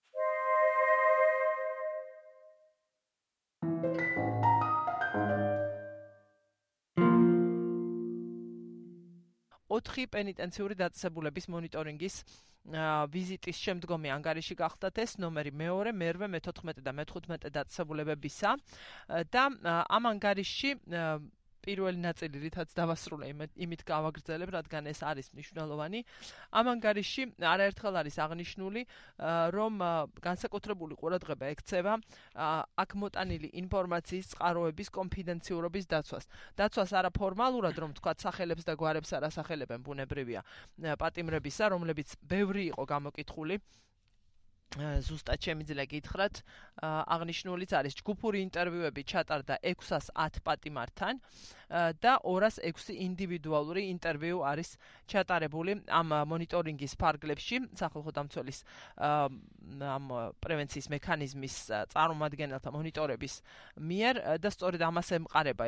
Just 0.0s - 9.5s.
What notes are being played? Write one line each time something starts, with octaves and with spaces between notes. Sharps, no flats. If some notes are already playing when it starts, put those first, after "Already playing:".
C5 D#5
E3
C5
B6
A1
A#5
D#6
F5
G6
G#2
D5
F3 A#3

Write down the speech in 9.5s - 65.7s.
4 პენიტენციური დაწესებულების მონიტორინგის ვიზიტის შემდგომი ანგარიში გახდათ ეს ნომერი მეორე, მერვე, მე-14 და მე-15 დაწესებულებებისა და ამ ანგარიში პირველი ნაწილი რითაც დავასრულე იმით გავაგრძელებ, რადგან ეს არის მნიშვნელოვანი. ამ ანგარიში არაერთხელ არის აღნიშნული, რომ განსაკუთრებული ყურადღება ექცევა აქ მოტანილი ინფორმაციის წყაროების კონფიდენციურობის დაცვას. დაცვას არა ფორმალურად, რომ თქვა სახელებს და გვარებს არასახელებენ ბუნებრივია პატიმრებისა, რომლებიც ბევრი იყო გამოკითხული. ზუსტად შემიძლია გითხრათ, აღნიშნულიც არის ჯგუფური ინტერვიუები ჩატარდა 610 პატიმართან და 206 ინდივიდუალური ინტერვიუ არის ჩატარებული ამ მონიტორინგის ფარგლებში სახალხო დამცველის ამ პრევენციის მექანიზმის წარმომადგენელთა მონიტორების მიერ და სწორედ ამას ემყარება